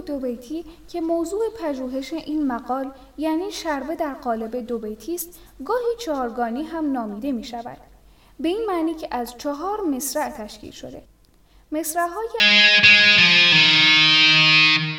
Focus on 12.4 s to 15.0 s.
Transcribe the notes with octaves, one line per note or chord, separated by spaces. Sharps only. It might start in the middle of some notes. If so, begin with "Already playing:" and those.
Already playing: G#3
G#3
F3
D#3